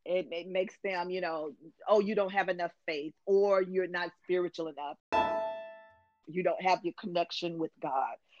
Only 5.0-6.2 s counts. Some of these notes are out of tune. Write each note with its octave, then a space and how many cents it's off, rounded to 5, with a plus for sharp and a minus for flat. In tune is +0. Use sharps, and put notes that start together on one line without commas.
E5 +0 A5 +0